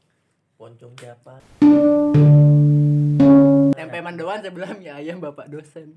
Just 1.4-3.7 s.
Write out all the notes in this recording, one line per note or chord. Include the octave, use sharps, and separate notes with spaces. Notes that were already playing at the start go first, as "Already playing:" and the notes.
D4
D3
C#4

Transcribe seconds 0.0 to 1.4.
Poncung siapa?